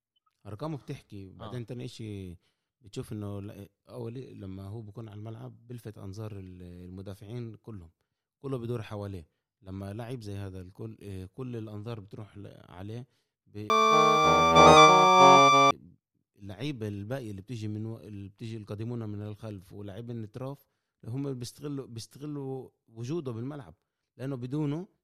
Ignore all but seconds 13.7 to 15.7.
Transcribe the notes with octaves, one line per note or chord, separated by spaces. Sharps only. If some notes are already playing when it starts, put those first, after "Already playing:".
Already playing: A3 D6
D#3
E2
D#3 D6
D#6
D6
F#3
C#3
C#3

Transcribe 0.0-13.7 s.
أرقامه بتحكي. بعدين آه. تاني شيء بتشوف إنه اول لما هو بكون على الملعب بلفت أنظار ال- المدافعين كلهم. كله بدور حواليه. لما لعيب زي هذا الكل آه، كل الأنظار بتروح عليه.